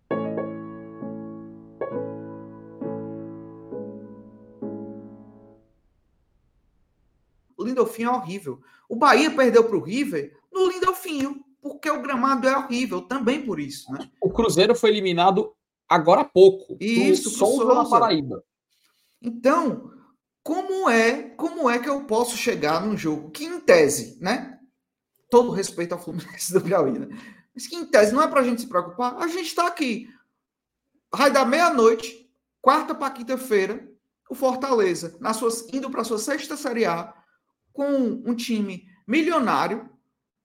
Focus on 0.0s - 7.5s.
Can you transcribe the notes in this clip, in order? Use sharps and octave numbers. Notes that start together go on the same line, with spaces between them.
A2 E3 A3 C#4 C#5
D#5
C#5
A2 E3 A3 C#4
C#5
A2 E3 A3 C#4 B4
A2 E3 A3 C#4
A2 G#3 C#4 B4
A2 G#3 C#4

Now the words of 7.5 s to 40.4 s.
O Lindolfinho é horrível. O Bahia perdeu para o River no Lindolfinho, porque o gramado é horrível, também por isso. Né? O Cruzeiro foi eliminado agora há pouco. Isso, Souza na Paraíba. Então, como é, como é que eu posso chegar num jogo que, em tese, né? Todo respeito ao Fluminense do Piauí, né? Mas que, em tese, não é para a gente se preocupar. A gente está aqui. Vai dar meia-noite, quarta para quinta-feira, o Fortaleza, na suas, indo para a sua sexta Série A, com um time milionário,